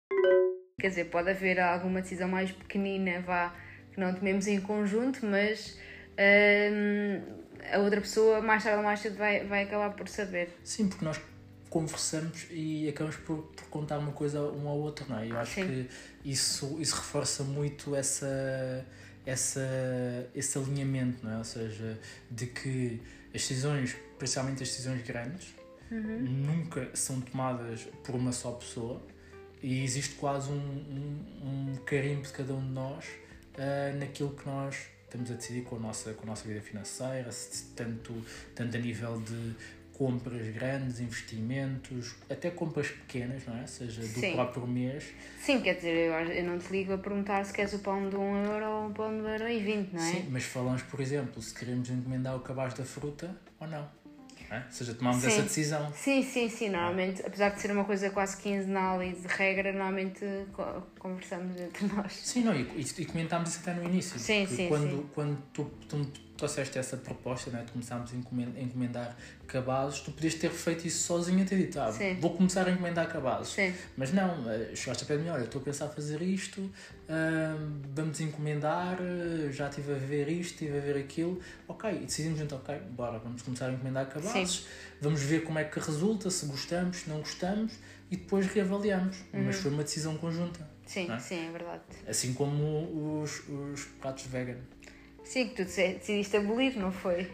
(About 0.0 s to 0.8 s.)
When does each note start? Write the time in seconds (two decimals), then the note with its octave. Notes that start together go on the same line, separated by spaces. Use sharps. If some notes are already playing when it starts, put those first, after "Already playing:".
0.11 G4
0.17 F#4
0.24 C#5
0.31 F#4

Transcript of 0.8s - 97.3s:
Quer dizer, pode haver alguma decisão mais pequenina, vá, que não tomemos em conjunto, mas hum, a outra pessoa mais tarde ou mais cedo vai, vai acabar por saber. Sim, porque nós conversamos e acabamos por, por contar uma coisa um ao outro, não é? Eu acho Sim. que isso, isso reforça muito essa, essa, esse alinhamento, não é? Ou seja, de que as decisões, principalmente as decisões grandes, nunca são tomadas por uma só pessoa e existe quase um, um, um carimbo de cada um de nós ah, naquilo que nós estamos a decidir com a nossa, com a nossa vida financeira, se- tanto, tanto a nível de compras grandes, investimentos, até compras pequenas, não é? Seja do Sim. próprio mês. Sim, quer dizer, eu, eu não te ligo a perguntar se queres o pão de 1 euro ou um pão de 1 euro e 20, não é? Sim, mas falamos, por exemplo, se queremos encomendar o cabaz da fruta ou não. é? Ou seja, tomamos Sim. essa decisão. Sim, sim, sim. Normalmente, apesar de ser uma coisa quase quinzenal e de regra, normalmente conversamos entre nós. Sim, não, e, e, e comentámos isso até no início. Sim, sim, quando, sim. quando tu, tu me trouxeste essa proposta, né, de começarmos a encomen- a encomendar cabazes, tu podias ter feito isso sozinho e ter dito, ah, Sim. vou começar a encomendar cabazes. Sim. Mas não, eh, chegaste a pé de mim, olha, estou a pensar fazer isto, ah, vamos encomendar, eh, já estive a ver isto, estive a ver aquilo, ok, e decidimos então, ok, bora, vamos começar a encomendar cabazes, vamos ver como é que resulta, se gostamos, se não gostamos, e depois reavaliamos. Mas foi uma decisão conjunta. Uhum. Sim, Não é? sim, é verdade. Assim como os, os pratos vegan. Sim, que tu decidiste abolir, não foi?